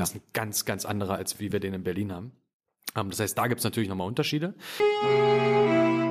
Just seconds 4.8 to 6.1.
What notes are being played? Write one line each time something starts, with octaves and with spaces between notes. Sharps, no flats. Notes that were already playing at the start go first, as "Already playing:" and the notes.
Already playing: G#4
C3 F3 A#3
E4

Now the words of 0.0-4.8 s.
ist ein ganz, ganz anderer, als wie wir den in Berlin haben. Ähm, das heißt, da gibt's natürlich nochmal Unterschiede.